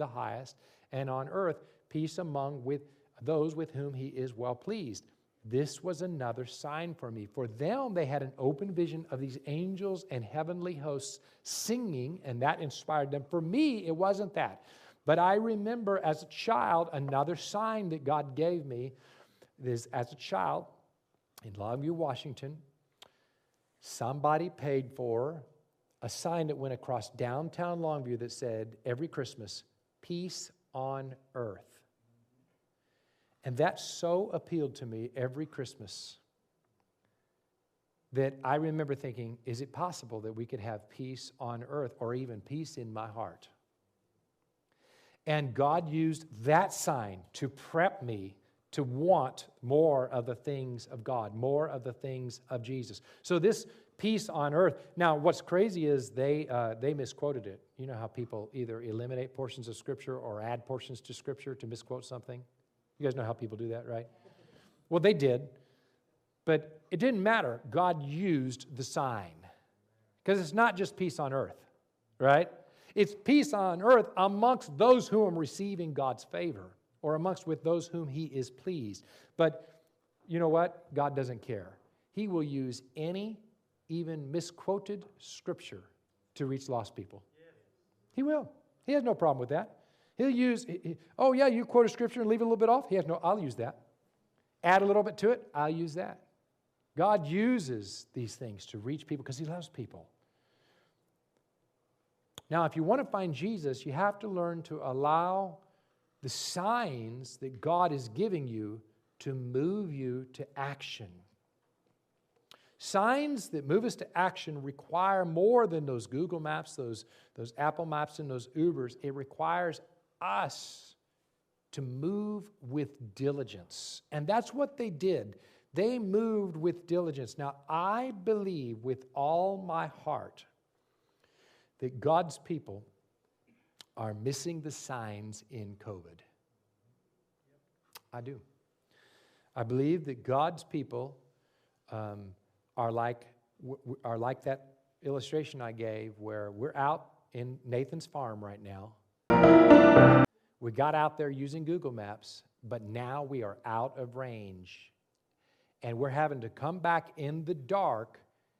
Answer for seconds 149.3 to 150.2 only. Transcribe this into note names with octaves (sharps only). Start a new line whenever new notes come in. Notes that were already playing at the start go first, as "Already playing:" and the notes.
Already playing: C2 A#2 F3 A#4
E4
D4
C2 C3 E3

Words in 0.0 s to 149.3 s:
the highest, and on earth peace among with those with whom he is well pleased. This was another sign for me. For them, they had an open vision of these angels and heavenly hosts singing, and that inspired them. For me, it wasn't that. But I remember as a child, another sign that God gave me is as a child in Longview, Washington, somebody paid for a sign that went across downtown Longview that said every Christmas, peace on earth. And that so appealed to me every Christmas that I remember thinking, is it possible that we could have peace on earth or even peace in my heart? And God used that sign to prep me to want more of the things of God, more of the things of Jesus. So, this peace on earth. Now, what's crazy is they, uh, they misquoted it. You know how people either eliminate portions of Scripture or add portions to Scripture to misquote something? You guys know how people do that, right? Well, they did, but it didn't matter. God used the sign because it's not just peace on earth, right? It's peace on earth amongst those who are receiving God's favor or amongst with those whom he is pleased. But you know what? God doesn't care. He will use any even misquoted scripture to reach lost people. He will. He has no problem with that. He'll use, oh, yeah, you quote a scripture and leave it a little bit off. He has no, I'll use that. add a little bit to it, I'll use that. God uses these things to reach people because He loves people. Now, if you want to find Jesus, you have to learn to allow the signs that God is giving you to move you to action. Signs that move us to action require more than those Google Maps, those, those Apple Maps, and those Ubers. It requires us to move with diligence. And that's what they did. They moved with diligence. Now, I believe with all my heart that God's people are missing the signs in COVID. I do. I believe that God's people um, are, like, are like that illustration I gave where we're out in Nathan's farm right now.